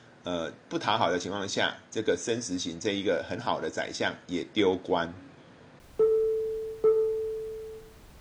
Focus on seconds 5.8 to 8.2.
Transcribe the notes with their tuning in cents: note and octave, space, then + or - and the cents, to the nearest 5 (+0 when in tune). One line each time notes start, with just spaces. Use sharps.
A4 +5
A4 +0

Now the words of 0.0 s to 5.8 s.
呃不讨好的情况下，这个申时行这一个很好的宰相也丢官。